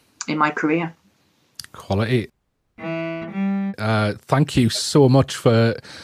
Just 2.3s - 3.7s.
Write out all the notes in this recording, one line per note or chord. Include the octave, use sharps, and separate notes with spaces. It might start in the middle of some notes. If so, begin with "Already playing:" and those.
E3
G3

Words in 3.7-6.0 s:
Uh, thank you so much for